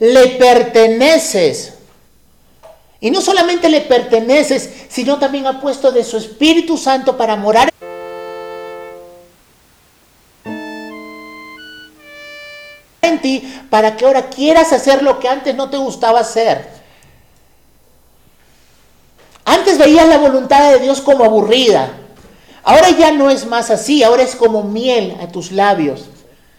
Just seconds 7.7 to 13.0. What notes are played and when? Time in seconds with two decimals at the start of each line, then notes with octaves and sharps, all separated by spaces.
7.81 F3 A4
10.46 A3 D#4 A5
10.91 C6
11.57 F#6
11.98 D5